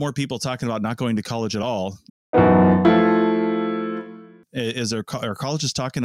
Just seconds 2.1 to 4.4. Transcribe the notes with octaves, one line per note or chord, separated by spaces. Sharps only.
F#2 E3 F3 B3 D#4
F3 A3 E4 F4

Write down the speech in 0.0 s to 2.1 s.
more people talking about not going to college at all